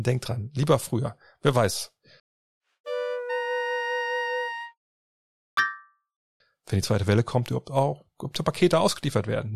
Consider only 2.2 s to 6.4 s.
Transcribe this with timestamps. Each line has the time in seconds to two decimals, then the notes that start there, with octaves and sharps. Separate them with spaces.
2.86 B4 D5
3.30 A#5
5.57 D6 E6 G6 A6 A#6